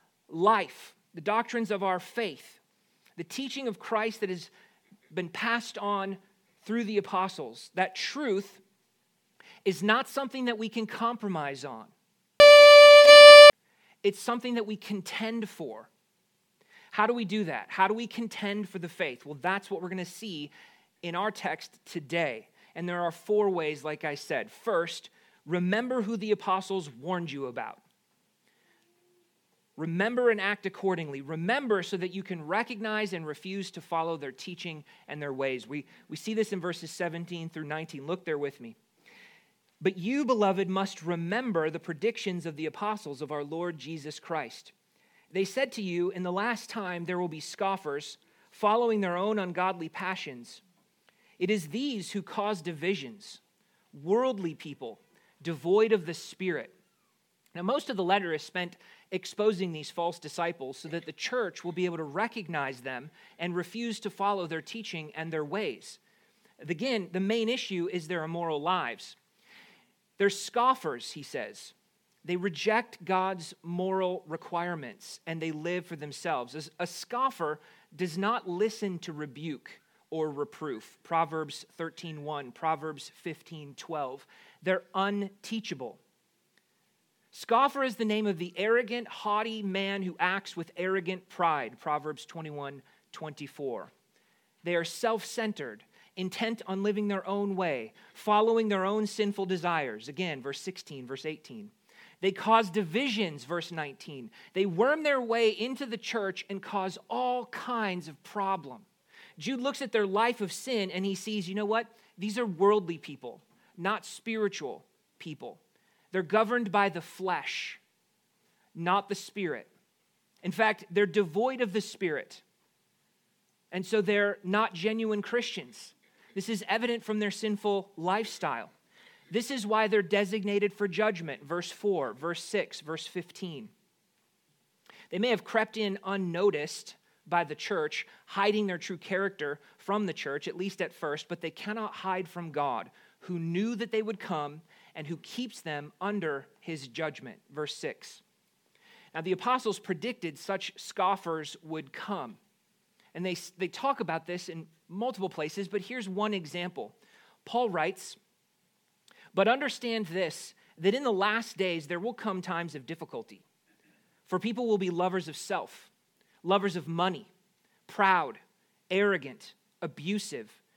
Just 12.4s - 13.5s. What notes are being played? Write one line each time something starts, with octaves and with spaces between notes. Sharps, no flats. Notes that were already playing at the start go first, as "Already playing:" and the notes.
Already playing: D5
D5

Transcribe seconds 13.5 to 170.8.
it's something that we contend for. How do we do that? How do we contend for the faith? Well, that's what we're going to see in our text today. And there are four ways, like I said. First, remember who the apostles warned you about. Remember and act accordingly. Remember so that you can recognize and refuse to follow their teaching and their ways. We, we see this in verses 17 through 19. Look there with me. But you, beloved, must remember the predictions of the apostles of our Lord Jesus Christ. They said to you, In the last time there will be scoffers, following their own ungodly passions it is these who cause divisions, worldly people, devoid of the Spirit. Now, most of the letter is spent exposing these false disciples so that the church will be able to recognize them and refuse to follow their teaching and their ways. Again, the main issue is their immoral lives. They're scoffers, he says. They reject God's moral requirements and they live for themselves. A scoffer does not listen to rebuke or reproof. Proverbs 13:1, Proverbs 15:12. They're unteachable. Scoffer is the name of the arrogant, haughty man who acts with arrogant pride. Proverbs 21:24. They are self-centered, intent on living their own way, following their own sinful desires. Again, verse 16, verse 18. They cause divisions, verse 19. They worm their way into the church and cause all kinds of problem. Jude looks at their life of sin and he sees, you know what? These are worldly people, not spiritual people. They're governed by the flesh, not the spirit. In fact, they're devoid of the spirit. And so they're not genuine Christians. This is evident from their sinful lifestyle. This is why they're designated for judgment. Verse 4, verse 6, verse 15. They may have crept in unnoticed by the church, hiding their true character from the church, at least at first, but they cannot hide from God, who knew that they would come and who keeps them under his judgment. Verse 6. Now, the apostles predicted such scoffers would come. And they, they talk about this in multiple places, but here's one example. Paul writes, But understand this, that in the last days there will come times of difficulty. For people will be lovers of self, lovers of money, proud, arrogant, abusive,